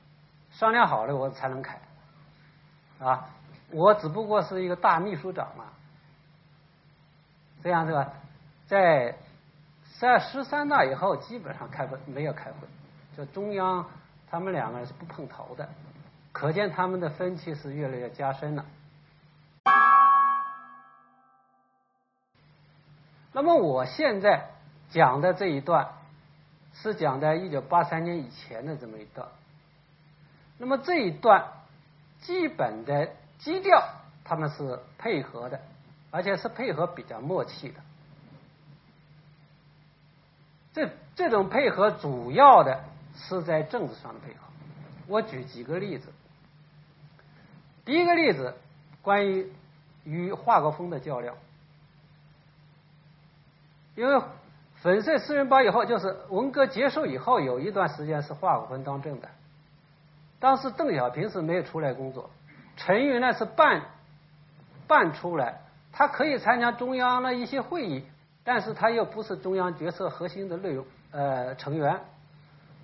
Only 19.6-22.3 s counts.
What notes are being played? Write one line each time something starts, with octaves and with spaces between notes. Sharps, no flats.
G5 C#6 D6 E6 G6 G#6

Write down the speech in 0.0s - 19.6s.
商量好了，我才能开啊！我只不过是一个大秘书长嘛。这样是吧，在在十三大以后，基本上开会没有开会，就中央他们两个人是不碰头的。”可见他们的分歧是越来越加深了。